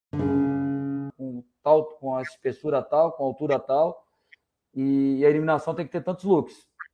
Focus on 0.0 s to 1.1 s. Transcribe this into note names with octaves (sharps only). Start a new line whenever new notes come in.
D3
C#3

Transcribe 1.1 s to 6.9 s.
com, tal, com a espessura tal, com a altura tal, e a eliminação tem que ter tantos looks.